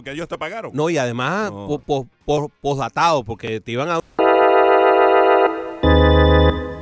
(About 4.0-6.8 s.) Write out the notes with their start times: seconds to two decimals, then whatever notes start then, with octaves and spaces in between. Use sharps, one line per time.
4.19 E4 G4 A4 B4 D#5 F5
5.83 D#2 C4 D#4 G#4 B4 A6